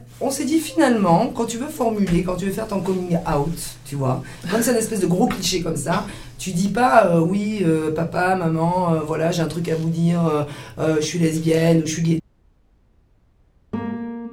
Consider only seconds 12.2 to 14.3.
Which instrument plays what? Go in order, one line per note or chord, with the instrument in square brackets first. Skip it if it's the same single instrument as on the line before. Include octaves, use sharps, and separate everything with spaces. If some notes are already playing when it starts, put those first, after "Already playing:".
[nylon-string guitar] A#3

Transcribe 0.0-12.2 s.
on s'est dit finalement, quand tu veux formuler, quand tu veux faire ton coming out, tu vois, comme c'est un espèce de gros cliché comme ça, tu dis pas, euh, oui, euh, papa, maman, euh, voilà, j'ai un truc à vous dire, je suis lesbienne ou je suis gay.